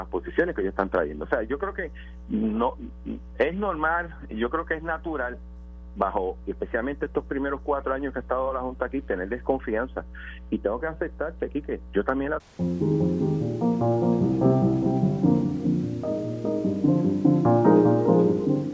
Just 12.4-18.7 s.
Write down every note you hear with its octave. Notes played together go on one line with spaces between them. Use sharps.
F2
D#3 G#3 D#4 G4
F2
D#3 G#3 D#4 G4
A#2
F3 A#3
A#2
F3 A#3
C2
C3 G3
C2
C3 G3
G1
F2 D3 F3 A#3
G1
F2 D3 F3 A#3
A#2
G#3 D#4 A#4 D#5
A#2
G#3 D#4 A#4 D#5
G2
D3 F3
G2
D3 F3
A#2
F3 G#3 D#4 A#4
A#2
F3 G#3 D#4 A#4
G2
D3 G3 C4